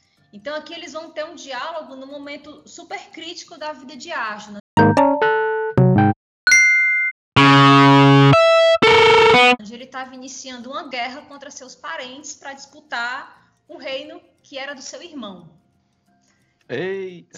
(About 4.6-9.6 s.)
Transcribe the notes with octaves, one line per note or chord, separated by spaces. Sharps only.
G#2 D#3 A#3 A#5 G6
C#4 D5 A5 A#5
A4 F#6
C3 F#3
G#2 G5
F#6 C7
C#3
E5
A4 A#4
B3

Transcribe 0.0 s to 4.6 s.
Então aqui eles vão ter um diálogo no momento super crítico da vida de Arjuna,